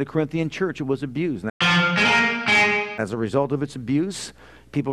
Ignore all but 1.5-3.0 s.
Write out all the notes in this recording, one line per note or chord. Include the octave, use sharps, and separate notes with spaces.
F3
G#3
A#3
G#3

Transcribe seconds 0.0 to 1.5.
the Corinthian church, it was abused. And